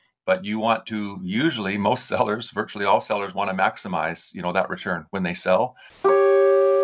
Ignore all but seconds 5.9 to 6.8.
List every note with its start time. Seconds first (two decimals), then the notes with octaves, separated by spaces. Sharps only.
6.04 G4 C#5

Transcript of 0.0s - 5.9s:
but you want to usually most sellers, virtually all sellers, want to maximize, you know, that return when they sell.